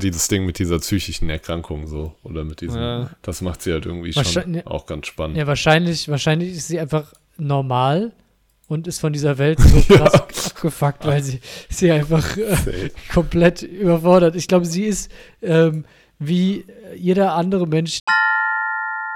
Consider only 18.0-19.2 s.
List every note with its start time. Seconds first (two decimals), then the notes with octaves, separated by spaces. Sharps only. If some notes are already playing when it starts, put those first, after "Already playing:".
18.07 A5 C6 F6 A6 A#6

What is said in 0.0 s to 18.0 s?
dieses Ding mit dieser psychischen Erkrankung so. Oder mit diesem, Ja. das macht sie halt irgendwie schon auch ganz spannend. Ja, wahrscheinlich, wahrscheinlich ist sie einfach normal und ist von dieser Welt so krass abgefuckt, weil sie, sie einfach äh, komplett überfordert. Ich glaube, sie ist ähm, wie jeder andere Mensch,